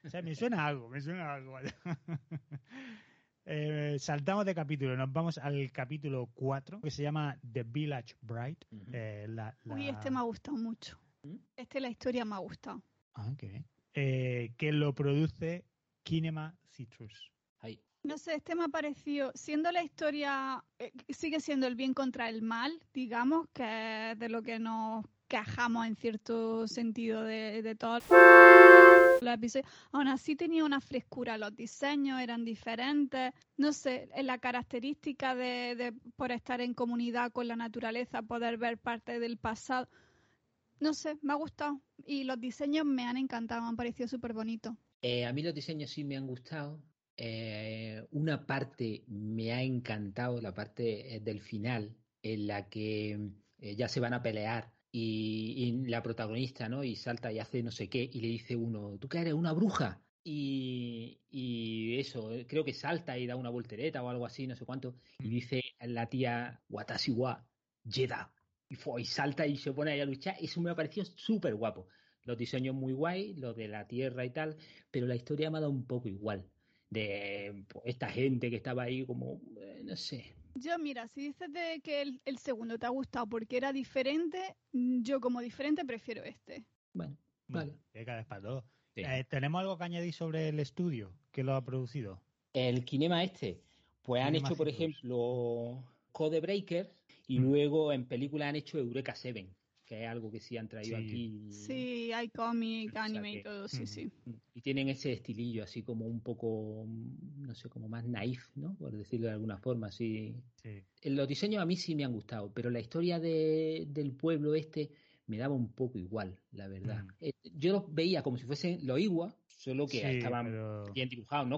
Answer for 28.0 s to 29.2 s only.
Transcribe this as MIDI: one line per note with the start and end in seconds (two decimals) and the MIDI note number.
28.12 29.15 65
28.12 29.15 66
28.12 29.15 69
28.12 29.15 72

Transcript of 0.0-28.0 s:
O sea, me suena algo, me suena algo. Eh, saltamos de capítulo, nos vamos al capítulo 4, que se llama The Village Bright. Eh, Uy, este me ha gustado mucho. ¿Mm? Este la historia me ha gustado. Ah, qué bien. Eh, que lo produce Kinema Citrus. Ahí. No sé, este me ha parecido, siendo la historia, eh, sigue siendo el bien contra el mal, digamos, que es de lo que nos quejamos en cierto sentido de, todos